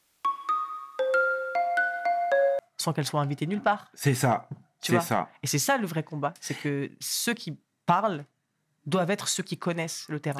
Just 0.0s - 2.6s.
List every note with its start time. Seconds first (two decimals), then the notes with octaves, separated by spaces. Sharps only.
0.25 C#6
0.49 D#6
0.99 C5
1.14 F6
1.55 F5
1.77 F#6
2.05 F5
2.32 C#5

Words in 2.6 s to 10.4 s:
sans qu'elles soient invitées nulle part. C'est ça. C'est ça. Et c'est ça le vrai combat. C'est que ceux qui parlent doivent être ceux qui connaissent le terrain.